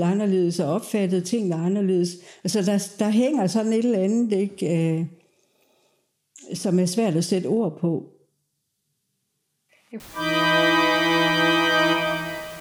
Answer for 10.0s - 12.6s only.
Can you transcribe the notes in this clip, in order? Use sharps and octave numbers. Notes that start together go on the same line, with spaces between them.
E3 D#4 D#5 B5 D6 G6